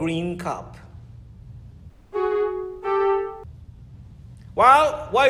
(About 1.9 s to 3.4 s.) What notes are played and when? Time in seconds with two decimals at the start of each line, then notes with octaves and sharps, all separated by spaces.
2.14 F#4 G#4
2.84 G4 A4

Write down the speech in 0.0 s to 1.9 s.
green cup.